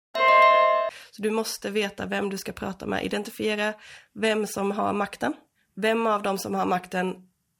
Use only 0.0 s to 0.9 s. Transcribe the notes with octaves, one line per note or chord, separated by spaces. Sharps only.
C5 E5
D#5
E5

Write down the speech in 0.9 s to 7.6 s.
Så du måste veta vem du ska prata med, identifiera vem som har makten. Vem av dem som har makten